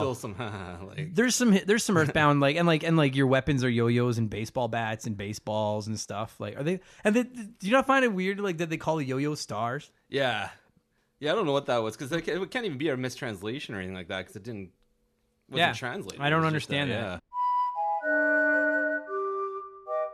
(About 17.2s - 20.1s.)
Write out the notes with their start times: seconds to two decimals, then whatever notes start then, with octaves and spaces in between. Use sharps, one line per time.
17.32 B5
17.75 E5 G#5
18.02 D4 C5 D#5 F#6
19.07 G4 D6
19.86 B4 D#5 G5 D6